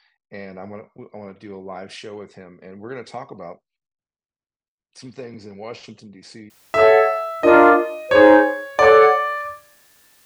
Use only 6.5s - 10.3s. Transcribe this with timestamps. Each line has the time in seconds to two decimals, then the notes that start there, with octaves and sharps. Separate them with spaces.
6.74 A4 C#5 E5 F#5
7.43 D4 F4 A#4 D5 D#5
8.11 D#4 G#4 C5 C#5
8.79 A4 C#5 D5 F#5